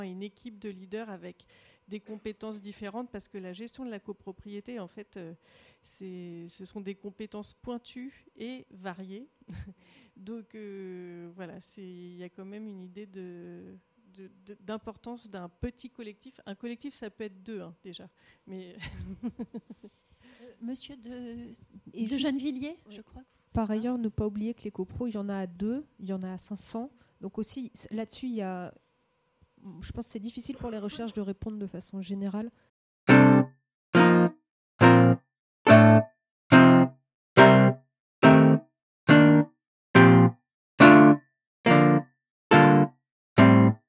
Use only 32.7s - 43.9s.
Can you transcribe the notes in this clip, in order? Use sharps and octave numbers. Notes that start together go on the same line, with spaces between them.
C3 G3 D4 A4
F3 A#3 D#4
A#2 F3 C4 F4 A#4
A2 A3 D4 A4
C3 F3 C4 D#4
C3 G3 C4 G4 A#4
D#3 A3 C4 G4 A#4
D#3 A#3 D4
A#2 F3 C4 G4
D3 A3 D4 F4
D3 F3 A#3
D3 G3 A#3 F4 A4
A2 G3 C4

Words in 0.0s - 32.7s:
à une équipe de leaders avec des compétences différentes parce que la gestion de la copropriété, en fait, euh, ce sont des compétences pointues et variées. Donc euh, voilà, il y a quand même une idée de, d'importance d'un petit collectif. Un collectif, ça peut être deux hein, déjà. Mais euh, Monsieur de, de Gennevilliers, je crois. Par ailleurs, ne pas oublier que les copros, il y en a à deux, il y en a à 500. Donc aussi, là-dessus, il y a... Je pense que c'est difficile pour les recherches de répondre de façon générale,